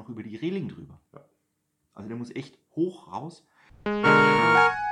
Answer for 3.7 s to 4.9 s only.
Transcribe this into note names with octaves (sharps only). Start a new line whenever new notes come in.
G#3
B2 D3 G#3 A#4 C#6 F6
A#2 E3
F#5 G#5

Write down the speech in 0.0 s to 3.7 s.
noch über die Reling drüber. Ja. Also der muss echt hoch raus.